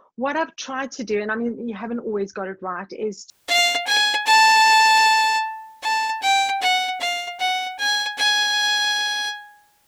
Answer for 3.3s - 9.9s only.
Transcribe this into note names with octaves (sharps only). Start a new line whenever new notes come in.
F5
G#5
A5
A5
G5
F#5
F5
F#5
G#5
G#5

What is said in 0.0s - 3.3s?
what I've tried to do, and I mean, you haven't always got it right, is